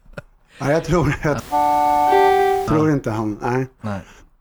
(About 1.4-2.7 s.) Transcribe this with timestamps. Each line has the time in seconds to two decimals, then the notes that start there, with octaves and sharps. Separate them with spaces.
1.52 D4 F#5
2.09 G4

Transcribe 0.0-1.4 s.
Nej, jag tror, jag Ja.